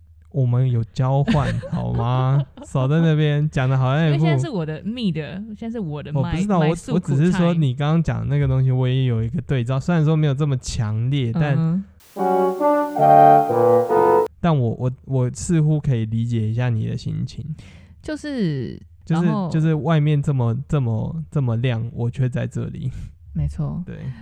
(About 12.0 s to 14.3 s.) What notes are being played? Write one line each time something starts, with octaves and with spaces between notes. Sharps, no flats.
F#3 G3 C#4 F#4
D4
D3 F#3 A3 D#5 F5 G5
A#2 B4
F#1 C2 B3 F4 A4 A#5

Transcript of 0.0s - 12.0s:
我们有交换好吗？少在那边讲的好像因为一副现在是我的 me 的，现在是我的我不知道，我我只是说你刚刚讲的那个东西，我也有一个对照，虽然说没有这么强烈，但、嗯